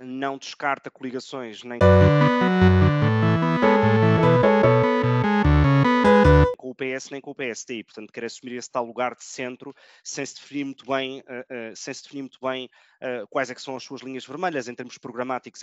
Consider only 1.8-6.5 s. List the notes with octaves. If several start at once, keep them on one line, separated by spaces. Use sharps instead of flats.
F#2 B4 D5
D3
B3
F#3
F#2
D3
A2
E3
B3
G#3 A4 C#5
A2
E3
A4
B2 B4
G#3 A4 C#5
B2 A4 C#5
B3
B2
G#3
D2
C#3
B3
G#3 B4
D2 B4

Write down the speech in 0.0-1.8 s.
é não descarta coligações nem